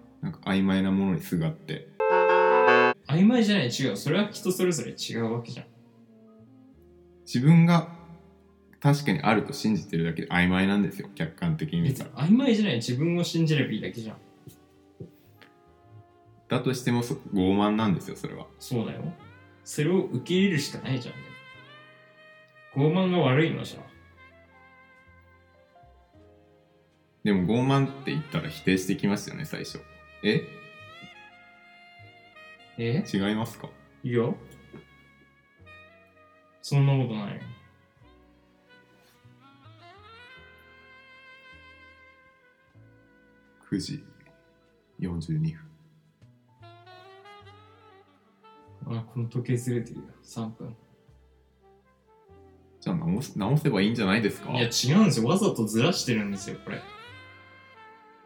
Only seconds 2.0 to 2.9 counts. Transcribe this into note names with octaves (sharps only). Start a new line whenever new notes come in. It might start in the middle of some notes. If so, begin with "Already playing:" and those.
Already playing: A4 C5
F#3
F#3
B3
B2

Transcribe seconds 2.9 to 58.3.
曖昧じゃない違う。それは人それぞれ違うわけじゃん。自分が確かにあると信じてるだけで曖昧なんですよ。客観的に見たら。別に曖昧じゃない自分を信じればいいだけじゃん。だとしてもそ傲慢なんですよそれは。そうだよ。それを受け入れるしかないじゃん。ね傲慢が悪いのじゃでも傲慢って言ったら否定してきますよね最初え？え？違いますか？いいよそんなことないよ。9時 42分。あこの時計ずれてるよ。3分。じゃあ直す直せばいいんじゃないですか？いや違うんですよ。わざとずらしてるんですよこれ